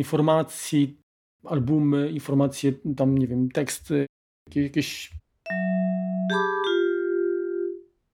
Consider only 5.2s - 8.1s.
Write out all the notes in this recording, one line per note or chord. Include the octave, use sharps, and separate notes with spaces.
F#3 E5
G4 G#4 A5 B5 D6
F4 G4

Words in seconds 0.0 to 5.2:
informacji, albumy, informacje, tam nie wiem, teksty, jakieś,